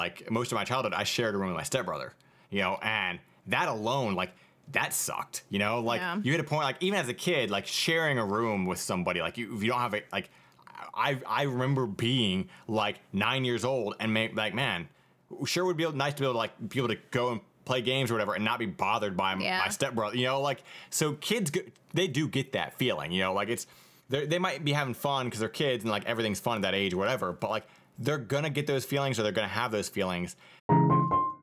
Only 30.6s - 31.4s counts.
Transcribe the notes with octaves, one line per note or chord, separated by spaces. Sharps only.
C#3 E3 G#3 A#5
C6
C6